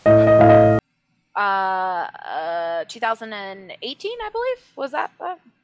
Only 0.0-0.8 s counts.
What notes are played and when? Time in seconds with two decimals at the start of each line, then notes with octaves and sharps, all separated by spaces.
0.06 A2 D#5
0.27 D#5
0.39 A2 F5
0.49 D#5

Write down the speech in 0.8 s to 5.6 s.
Uh, uh 2018, I believe. Was that? Uh,